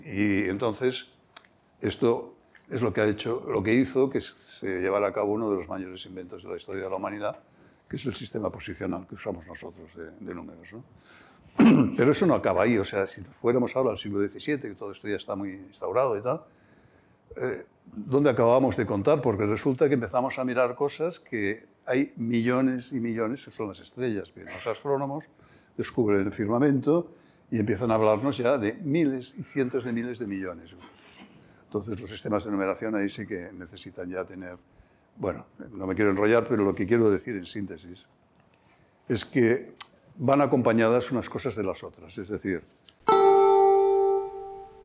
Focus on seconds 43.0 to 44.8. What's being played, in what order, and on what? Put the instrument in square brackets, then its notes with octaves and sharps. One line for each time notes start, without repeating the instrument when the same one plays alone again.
[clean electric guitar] G4 A4